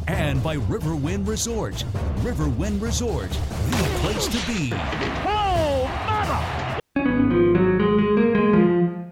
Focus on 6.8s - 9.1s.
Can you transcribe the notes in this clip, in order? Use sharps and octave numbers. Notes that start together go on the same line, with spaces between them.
C#4
G#1 G#2 B3
F3
F#3
G#3
G#3
A#3
G#3
F3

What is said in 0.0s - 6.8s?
And by Riverwind Resort. Riverwind Resort, the place to be. Oh, mama!